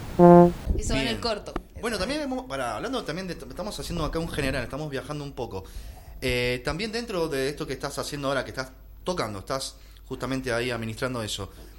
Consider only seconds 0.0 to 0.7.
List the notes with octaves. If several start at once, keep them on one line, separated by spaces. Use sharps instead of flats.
F3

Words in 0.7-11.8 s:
Eso en el corto. Bueno, también, para, hablando también de. Estamos haciendo acá un general, estamos viajando un poco. Eh, también dentro de esto que estás haciendo ahora, que estás tocando, estás justamente ahí administrando eso.